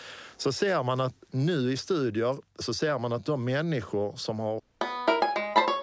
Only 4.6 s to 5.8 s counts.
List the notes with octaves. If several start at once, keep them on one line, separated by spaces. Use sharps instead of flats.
B3
E4 A#4
G#5
G#3
C5 A5 B5
C#5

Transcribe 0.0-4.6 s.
Så ser man att nu i studier så ser man att de människor som har